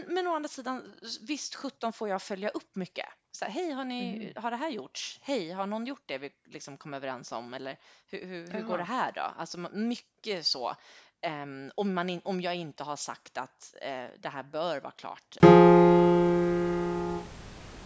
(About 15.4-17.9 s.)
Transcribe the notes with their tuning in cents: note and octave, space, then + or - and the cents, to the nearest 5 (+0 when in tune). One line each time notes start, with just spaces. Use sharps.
F3 +0 G#4 +0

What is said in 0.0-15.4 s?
men å andra sidan, visst 17 får jag följa upp mycket. Så här, Hej, har, ni, Mhm. har det här gjorts? Hej, har någon gjort det vi liksom kom överens om? Eller hur, hur, hur går det här då? Alltså mycket så. Ehm, om, man in, om jag inte har sagt att eh, det här bör vara klart